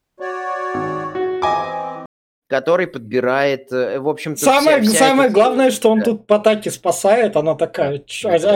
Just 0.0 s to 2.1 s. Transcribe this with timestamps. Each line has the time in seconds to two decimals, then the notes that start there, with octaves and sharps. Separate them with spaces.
0.20 F#4 C#5 D5
0.74 G#1
1.15 F#4
1.42 E3 C4 D#5 G#5 D6